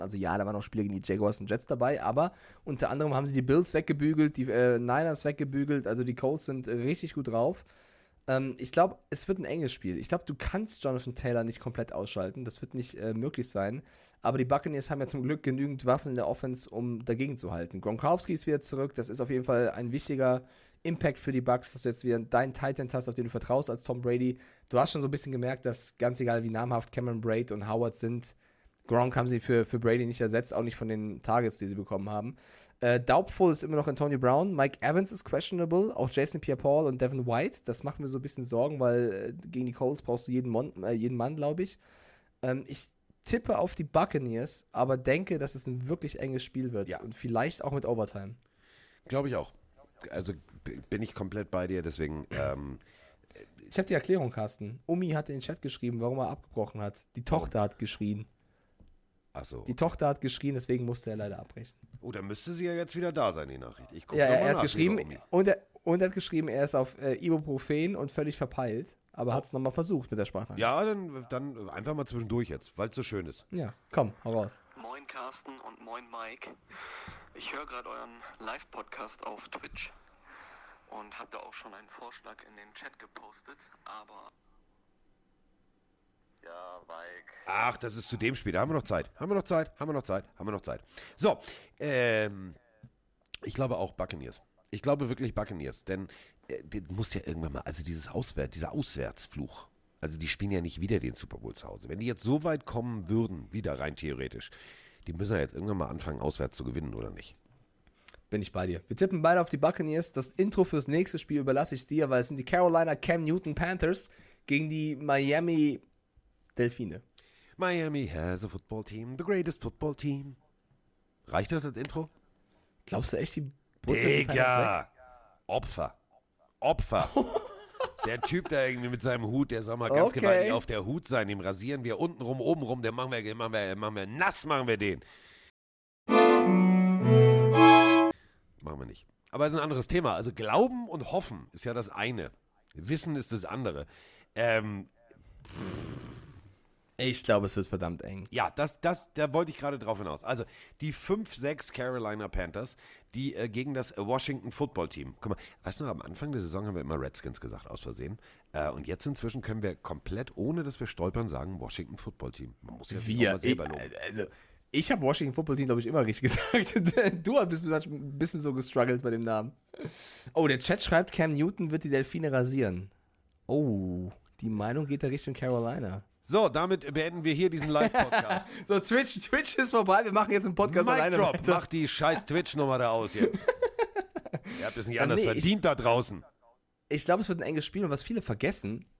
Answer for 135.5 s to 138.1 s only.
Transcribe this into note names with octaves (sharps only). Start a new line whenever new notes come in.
A3 B3 D4 F4
F#3
B2 A3
E4 C#5 G#5 C6